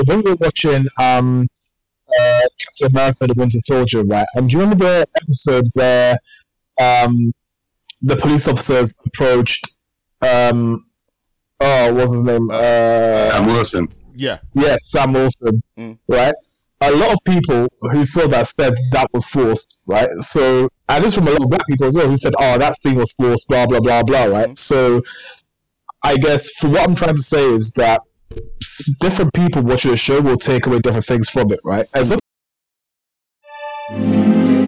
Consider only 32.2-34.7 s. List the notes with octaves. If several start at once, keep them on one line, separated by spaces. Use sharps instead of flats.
D5 A5
G#2 F3 A3 C4
G#3 B3 C4 G4 G#4